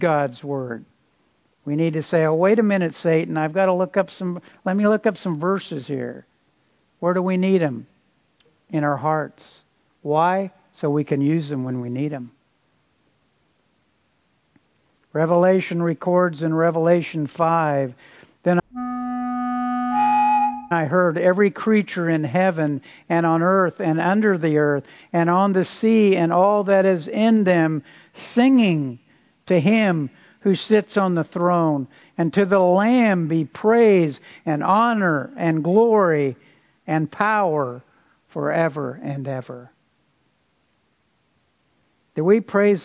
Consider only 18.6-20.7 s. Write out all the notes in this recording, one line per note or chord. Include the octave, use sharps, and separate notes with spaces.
B3
G#5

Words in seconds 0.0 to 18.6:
God's Word? We need to say, oh, wait a minute, Satan, I've got to look up some, let me look up some verses here. Where do we need them? In our hearts. Why? So we can use them when we need them. Revelation records in Revelation 5 Then